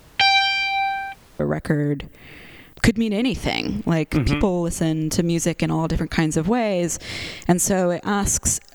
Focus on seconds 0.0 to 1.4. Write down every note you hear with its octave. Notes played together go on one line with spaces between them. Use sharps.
G5